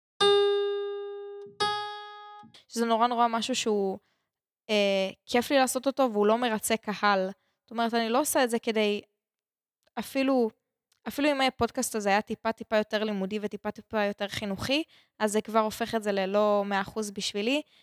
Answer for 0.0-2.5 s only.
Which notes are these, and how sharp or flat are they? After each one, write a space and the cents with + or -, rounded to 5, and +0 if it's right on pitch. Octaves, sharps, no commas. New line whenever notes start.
G#4 -45
G#4 +5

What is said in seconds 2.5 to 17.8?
שזה נורא נורא משהו שהוא אה, כיף לי לעשות אותו והוא לא מרצה קהל. זאת אומרת, אני לא עושה את זה כדי, אפילו, אפילו אם הפודקאסט הזה היה טיפה טיפה יותר לימודי וטיפה טיפה יותר חינוכי, אז זה כבר הופך את זה ללא 100% בשבילי,